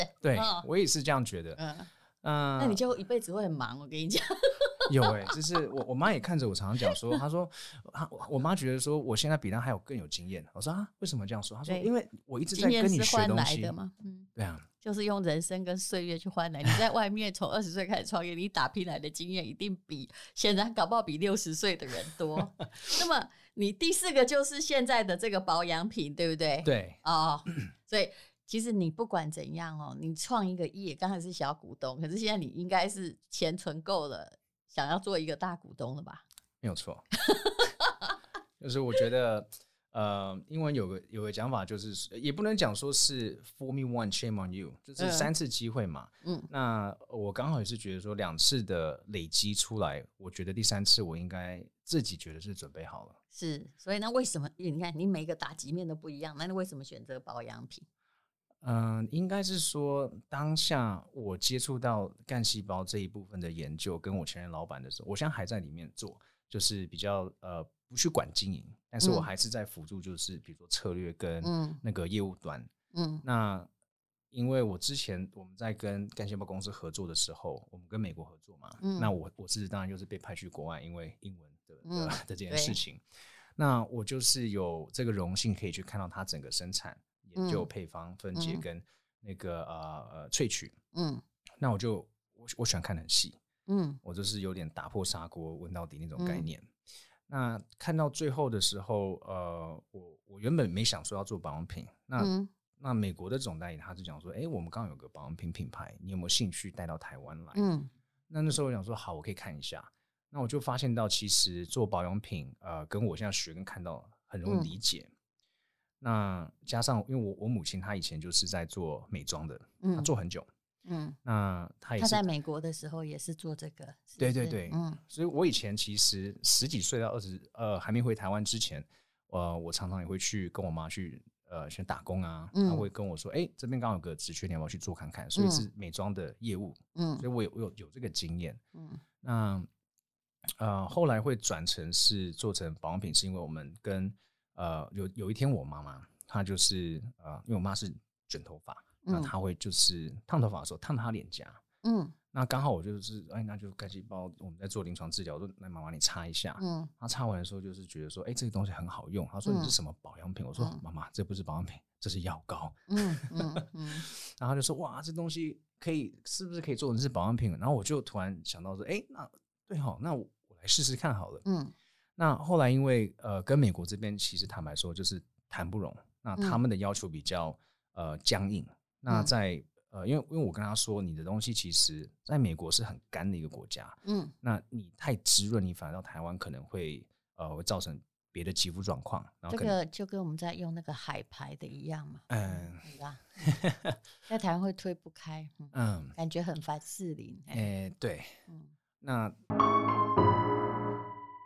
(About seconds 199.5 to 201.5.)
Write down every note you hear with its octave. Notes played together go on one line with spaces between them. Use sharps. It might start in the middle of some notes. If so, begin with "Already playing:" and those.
Already playing: A1 G#2 E3 A3
C#6
C6
A#1 G#2 F3 B5